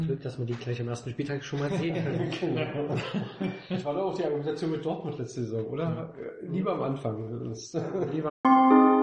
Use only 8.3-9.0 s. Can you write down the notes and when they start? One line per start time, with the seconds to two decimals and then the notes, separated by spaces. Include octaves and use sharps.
8.45 C4 C6
8.70 D#4 G#4